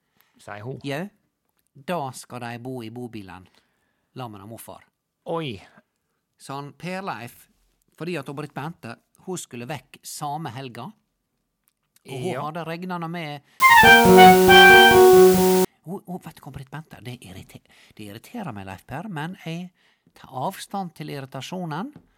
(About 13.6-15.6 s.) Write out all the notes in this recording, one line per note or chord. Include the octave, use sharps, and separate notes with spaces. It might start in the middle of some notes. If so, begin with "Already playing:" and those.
C6
A#5
A5
A#3 G5
F#3
F#5
F#3
F#4 G5
A#3
F#4
F#3
F#3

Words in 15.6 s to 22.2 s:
hun, hun, Vet du hva, Britt Bente, det, irriter, det irriterer meg, Leif Per, men jeg tar avstand til irritasjonen